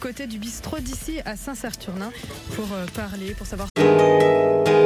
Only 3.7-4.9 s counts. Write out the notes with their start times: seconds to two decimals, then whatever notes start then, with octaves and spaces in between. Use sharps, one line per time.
3.76 G2 D#3 G#3 B3 E5
3.99 D#5
4.20 E5
4.66 D#3 G#3 B3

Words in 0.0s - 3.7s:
côté du bistrot d'ici à Saint-Saturnin pour parler, pour savoir